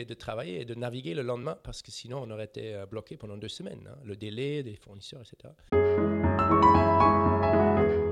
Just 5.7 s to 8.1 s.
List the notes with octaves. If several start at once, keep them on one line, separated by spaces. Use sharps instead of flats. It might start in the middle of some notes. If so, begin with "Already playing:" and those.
F#2 G#4
E3 G#3
F#2
E6
E3 G#3 C#6
B5
F#2 E5 G#5
E3 G#3 G#5 C#6
F#2
E5 G#5
E3 G#3
F#4
E2 G#4